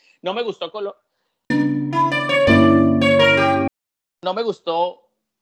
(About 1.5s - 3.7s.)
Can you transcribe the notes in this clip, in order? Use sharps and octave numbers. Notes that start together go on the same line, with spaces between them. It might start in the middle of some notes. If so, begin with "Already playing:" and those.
Already playing: C#3 G3 B3 D4
E4
D5
C#5
G2 D3 A#3 C#4 E4 D5
C#5
A#4
G4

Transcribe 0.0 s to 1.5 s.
no me gustó Colo